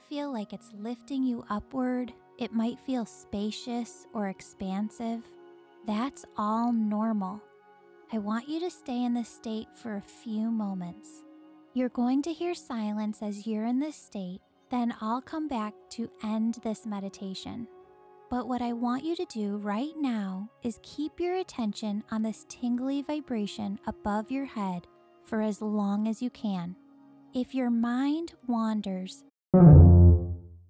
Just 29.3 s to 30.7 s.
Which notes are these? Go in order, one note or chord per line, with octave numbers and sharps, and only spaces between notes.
F#3
F3
D3
E2
F2